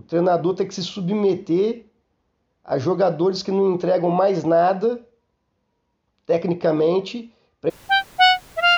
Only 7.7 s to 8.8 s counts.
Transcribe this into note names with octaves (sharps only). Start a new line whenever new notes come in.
G5
F#5
E5
F5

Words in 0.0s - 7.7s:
treinador tem que se submeter a jogadores que não entregam mais nada tecnicamente para